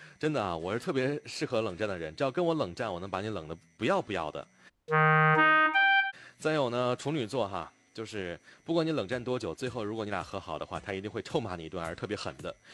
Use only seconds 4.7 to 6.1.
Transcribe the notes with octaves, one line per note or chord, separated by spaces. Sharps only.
D#3
D#4
G5